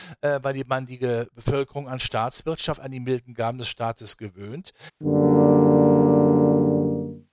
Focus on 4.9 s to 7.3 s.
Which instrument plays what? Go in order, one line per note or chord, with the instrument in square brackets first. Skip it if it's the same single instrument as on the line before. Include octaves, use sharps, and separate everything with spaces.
[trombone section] F#2 D3 G3 A#3